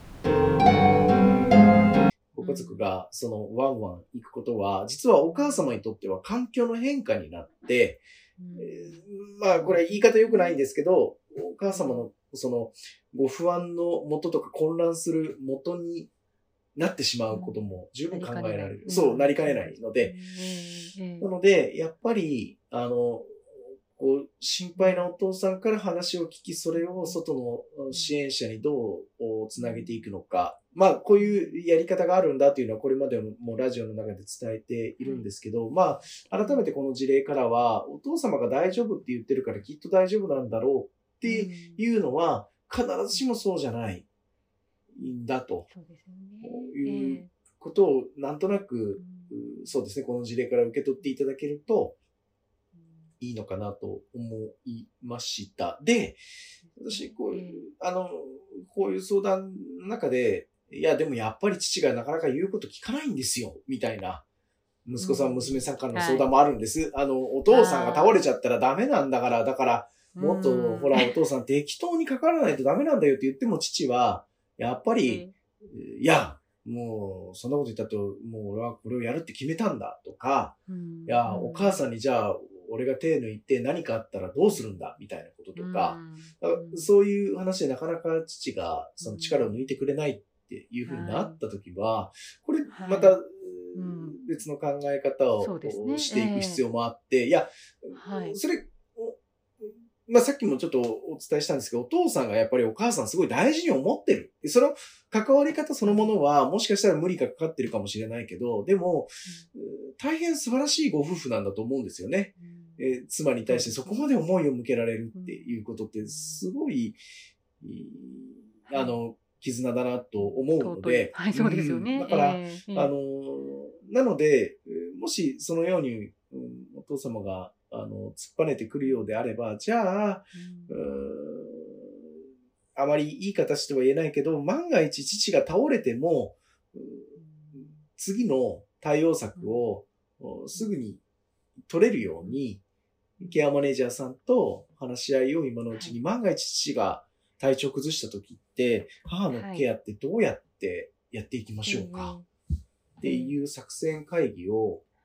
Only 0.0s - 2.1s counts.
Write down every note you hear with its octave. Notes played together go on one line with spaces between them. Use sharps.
F2 C3 D#3
G5
G2 D3 F#3 F#5
B2 G3 C4
G#2 F3 G#3 C4 F5
D3 G3 A#3 C#4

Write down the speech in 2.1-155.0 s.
ご家族が、その、ワンワン行くことは、実はお母様にとっては環境の変化になって、うん。えーまあ、これ言い方良くないんですけど、お母様の、その、ご不安の元とか混乱する元になってしまうことも十分考えられる。そう、なりかねないので、ええなので、やっぱり、あの、こう、心配なお父さんから話を聞き、それを外の支援者にどうつなげていくのか。まあ、こういうやり方があるんだっていうのは、これまでもラジオの中で伝えているんですけど、まあ、改めてこの事例からは、お父様が大丈夫って言ってるからきっと大丈夫なんだろうっていうのは、必ずしもそうじゃないんだと。いうことを、なんとなく、そうですね、この事例から受け取っていただけるといいのかなと思いました。で、私、こういう、あの、こういう相談の中で、いや、でもやっぱり父がなかなか言うこと聞かないんですよ、みたいな。息子さん、うん娘さんからの相談もあるんです。あの、お父さんが倒れちゃったらダメなんだから、だから、もっと、うんほら、お父さん適当にかからないとダメなんだよって言っても、父は、やっぱり、いや、もう、そんなこと言ったと、もう俺はこれをやるって決めたんだとか、うんいや、お母さんにじゃあ、俺が手抜いて何かあったらどうするんだみたいなこととか、だからそういう話でなかなか父がその力を抜いてくれないっていうふうになったときは、これはい。またん。別の考え方をしていく必要もあって、いや、はい。それ、おまあ、さっきもちょっとお伝えしたんですけど、お父さんがやっぱりお母さんすごい大事に思ってる。でその関わり方そのものは、もしかしたら無理がかかってるかもしれないけど、でも、大変素晴らしいご夫婦なんだと思うんですよね。えー妻に対してそこまで思いを向けられるっていうことって、すごい、あの、絆だなと思うので。はい、そうですよね。ん。だから、ええあの、なので、えーもしそのように、うんお父様が、あの、突っぱねてくるようであれば、じゃあ、あまりいい形とは言えないけど、万が一父が倒れても、うん次の対応策をおすぐに取れるように、ケアマネージャーさんと話し合いを今のうちに、万が一父が体調崩した時って、母のケアってどうやってやっていきましょうか？っていう作戦会議を、